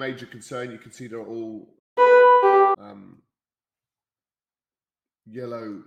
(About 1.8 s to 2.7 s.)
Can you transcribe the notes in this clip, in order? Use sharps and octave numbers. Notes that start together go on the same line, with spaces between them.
B4
G4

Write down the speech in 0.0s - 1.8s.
major concern. You can see they're all